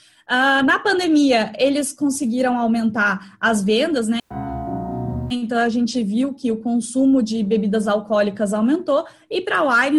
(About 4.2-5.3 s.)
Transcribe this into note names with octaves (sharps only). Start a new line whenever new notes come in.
C#2 F#5
C#2
F#3 D#4
B2
D#2